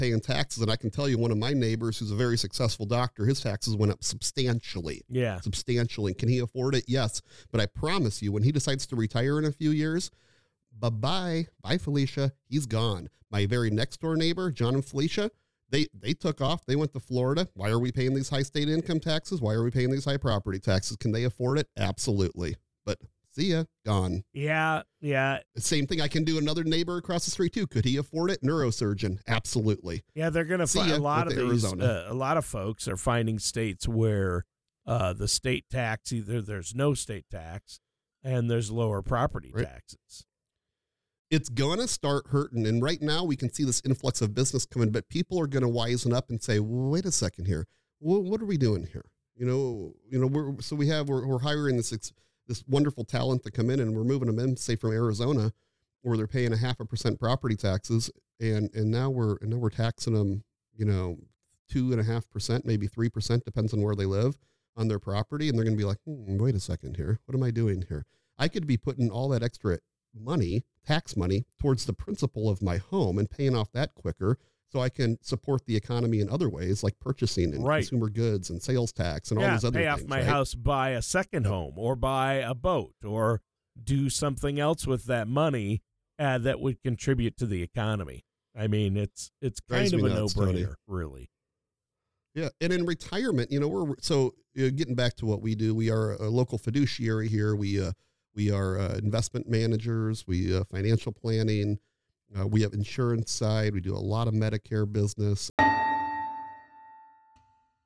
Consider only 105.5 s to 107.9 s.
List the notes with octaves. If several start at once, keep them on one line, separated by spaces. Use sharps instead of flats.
A5 A#6